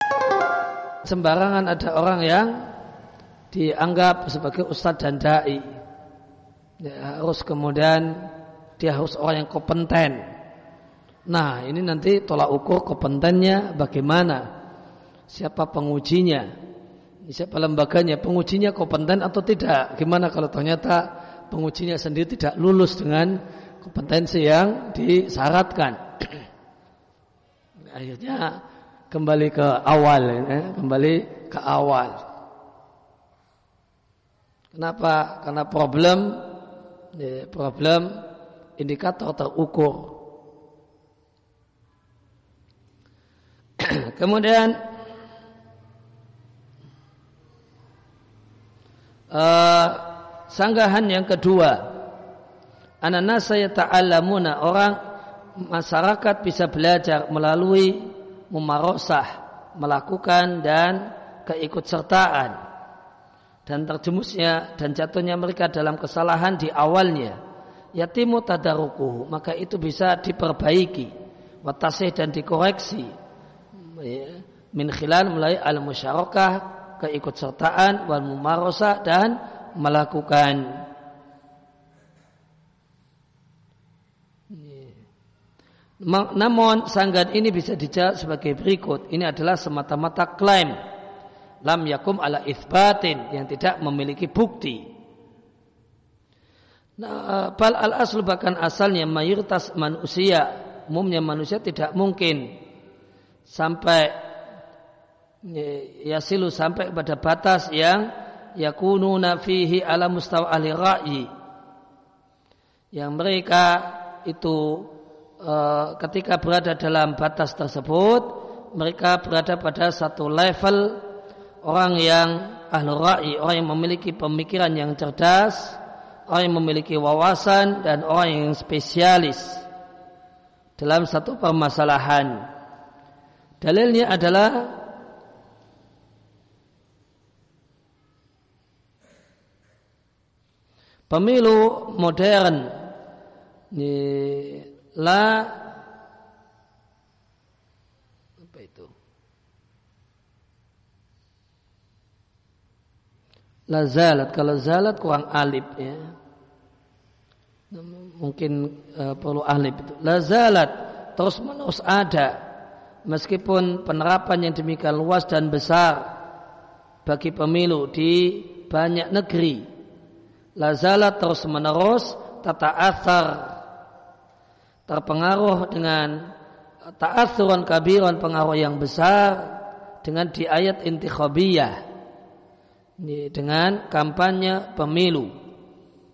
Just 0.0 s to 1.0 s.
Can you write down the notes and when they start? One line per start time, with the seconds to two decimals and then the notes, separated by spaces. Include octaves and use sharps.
0.01 G#5
0.11 C#5
0.21 C5
0.31 G4
0.41 F5